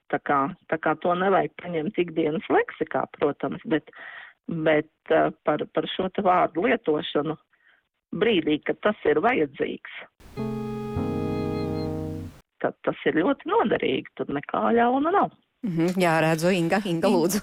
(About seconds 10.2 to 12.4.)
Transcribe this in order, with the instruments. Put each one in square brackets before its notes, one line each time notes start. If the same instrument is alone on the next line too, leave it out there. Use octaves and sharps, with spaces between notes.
[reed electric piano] C3 A3 [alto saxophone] G#4
[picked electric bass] F#2 A#3 C4 [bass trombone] D#3